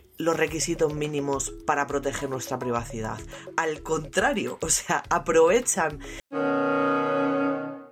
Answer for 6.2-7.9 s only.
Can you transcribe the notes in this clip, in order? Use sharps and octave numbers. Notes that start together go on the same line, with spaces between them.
B2 D#3 C#4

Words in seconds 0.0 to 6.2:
los requisitos mínimos para proteger nuestra privacidad. Al contrario, o sea, aprovechan